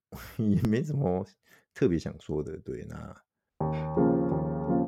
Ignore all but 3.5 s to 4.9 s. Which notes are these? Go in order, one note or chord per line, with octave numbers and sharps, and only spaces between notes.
D#2
C#3 F3 A#3 F4
D#2
C#3 F3 A#3 F4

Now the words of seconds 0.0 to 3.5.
也没什么特别想说的，对，那